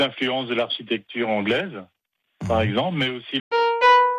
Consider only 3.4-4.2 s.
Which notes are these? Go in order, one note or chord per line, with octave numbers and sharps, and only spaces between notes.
A#4
B4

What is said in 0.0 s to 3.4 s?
l'influence de l'architecture anglaise, par exemple, mais aussi